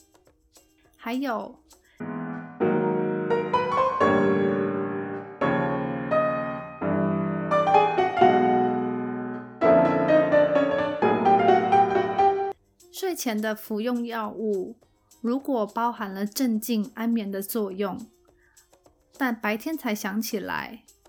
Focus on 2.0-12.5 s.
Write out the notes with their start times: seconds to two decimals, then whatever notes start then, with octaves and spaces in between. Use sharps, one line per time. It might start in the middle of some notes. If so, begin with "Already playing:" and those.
Already playing: A#1 G#2 E3 G#3 B3
2.60 G#2 D#3 F#3 A#3
3.30 A#4 A#5
3.53 B4 B5
3.72 C#6
3.77 C5 C6
4.00 A1 G2 D3 G3 A#3 C#5 C#6
5.41 D#2 C#3 F3 C#5 C#6
6.11 D#5 D#6
6.81 G1 G2 E3
7.51 D5 D6
7.67 G5
7.74 G#4 G#5
7.98 F#4 F#5
8.17 F5
8.21 B1 B2 G#3 F#4 F#5
9.61 F2 D3 F3 A#3 C#4 E4 E5
9.85 E4 E5
10.08 D#4 D#5
10.32 D4 D5
10.55 C#4 C#5
10.71 C#5
10.78 D4 D5
11.02 B1 A2 F#3 A#3 G#4 G#5
11.25 G4 G5
11.39 F5
11.48 F#4 F#5
11.72 G4 G5
11.90 G5
11.95 F#4 F#5
12.18 G4 G5